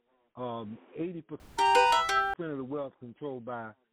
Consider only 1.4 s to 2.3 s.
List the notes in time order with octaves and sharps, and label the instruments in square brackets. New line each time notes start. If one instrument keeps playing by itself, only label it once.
[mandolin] G4 [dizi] A#5
[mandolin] B4
E5
G4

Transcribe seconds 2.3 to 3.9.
of the wealth controlled by